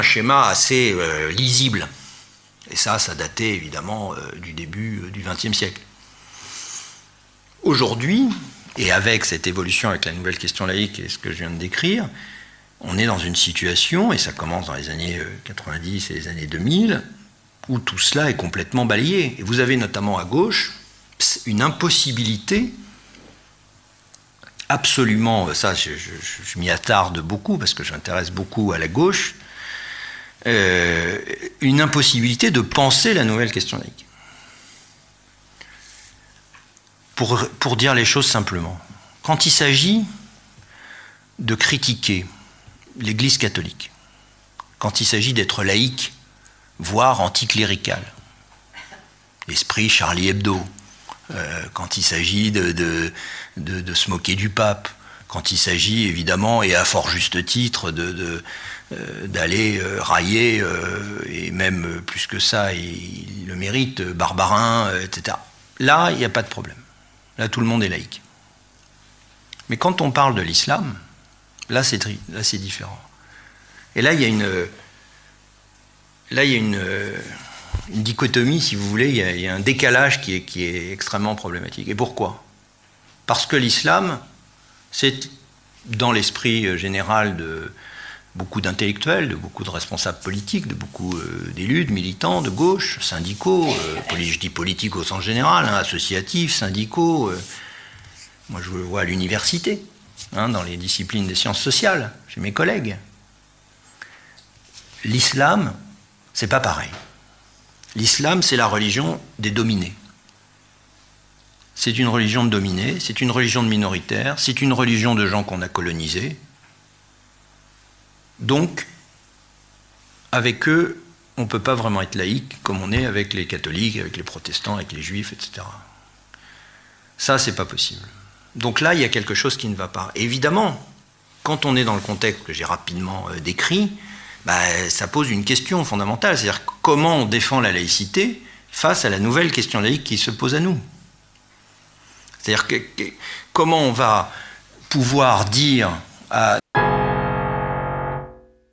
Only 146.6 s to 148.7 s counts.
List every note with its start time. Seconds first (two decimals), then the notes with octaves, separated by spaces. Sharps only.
146.75 F#1 B1 G#4 G#5 B5 G#6